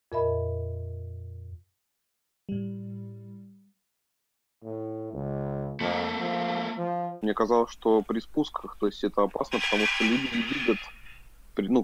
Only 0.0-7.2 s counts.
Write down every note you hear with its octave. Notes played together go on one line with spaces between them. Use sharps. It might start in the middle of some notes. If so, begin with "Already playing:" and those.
F2 A#2 A#4 D#5 E5 B5
A2 G3
A2
C#2
F2 A3 A#3
F3
F3